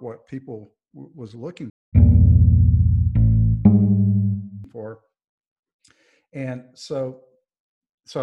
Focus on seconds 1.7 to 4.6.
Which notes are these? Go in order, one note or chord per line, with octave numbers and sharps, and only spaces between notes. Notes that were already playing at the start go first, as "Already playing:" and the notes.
A#1 E2 G2 A#2
A1
G#2 G3 G#3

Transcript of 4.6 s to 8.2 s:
for. And so, so